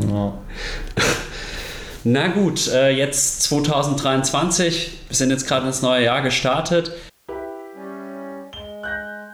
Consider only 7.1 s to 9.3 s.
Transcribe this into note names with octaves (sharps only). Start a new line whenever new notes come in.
E4 G4 B4
G3 C#4
G#3 G7
F#6 G6 A#6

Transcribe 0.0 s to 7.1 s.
Ja. Na gut, äh, jetzt 2023, wir sind jetzt gerade ins neue Jahr gestartet.